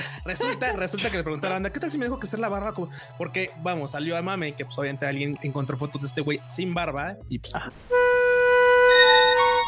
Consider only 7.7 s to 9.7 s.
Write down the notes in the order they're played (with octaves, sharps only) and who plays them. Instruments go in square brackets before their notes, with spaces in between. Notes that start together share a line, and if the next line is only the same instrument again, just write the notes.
[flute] B4
[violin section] A5 A#6
A#5 C#6